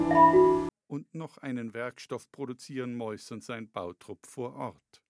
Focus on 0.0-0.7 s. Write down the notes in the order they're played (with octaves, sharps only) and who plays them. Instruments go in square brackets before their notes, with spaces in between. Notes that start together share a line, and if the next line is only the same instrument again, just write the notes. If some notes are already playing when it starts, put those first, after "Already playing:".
Already playing: [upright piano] E3 D4
[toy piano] E5 B5
F#4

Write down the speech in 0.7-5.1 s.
Und noch einen Werkstoff produzieren Meuss und sein Bautrupp vor Ort.